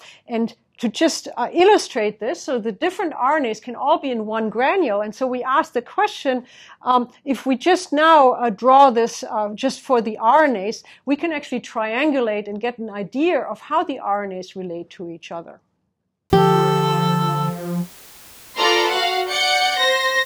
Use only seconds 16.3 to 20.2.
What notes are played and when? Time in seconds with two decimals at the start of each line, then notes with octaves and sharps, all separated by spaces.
16.33 D3 F3 G4 A4
18.57 F4 A4 B4 D5 A#5 C6
18.90 F#4 F5 F#5
19.29 D5 F#5 G6 C#7
19.77 C5 A#6